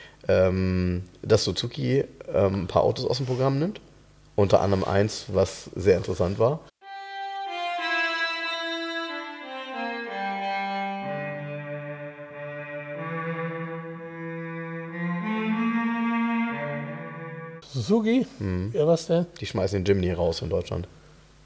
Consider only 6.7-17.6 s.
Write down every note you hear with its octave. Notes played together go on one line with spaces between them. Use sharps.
G4
F4
E4
E4
D4
C4
A#3
G3
G3
D3
D3
D3
E3
E3
F3
A3
A#3
D3
E3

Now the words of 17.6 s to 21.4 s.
Suzuki? Mhm. Ja, was denn? Die schmeißen den Jimny raus in Deutschland.